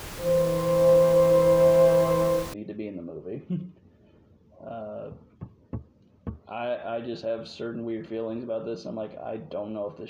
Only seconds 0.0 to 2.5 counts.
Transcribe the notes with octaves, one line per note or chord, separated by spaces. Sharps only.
E3 C5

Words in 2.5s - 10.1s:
need to be in the movie. uh, I I just have certain weird feelings about this. I'm like, I don't know if this